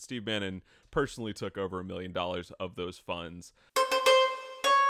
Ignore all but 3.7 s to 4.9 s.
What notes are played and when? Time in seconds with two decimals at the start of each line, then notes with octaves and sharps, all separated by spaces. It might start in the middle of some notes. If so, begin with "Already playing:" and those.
3.76 C5
3.91 C5
4.06 C5
4.64 C#5